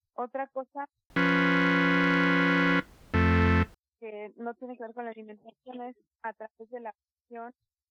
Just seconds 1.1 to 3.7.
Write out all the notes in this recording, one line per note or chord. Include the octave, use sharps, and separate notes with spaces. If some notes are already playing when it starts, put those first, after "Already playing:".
F3 C#4 B4
F2 A3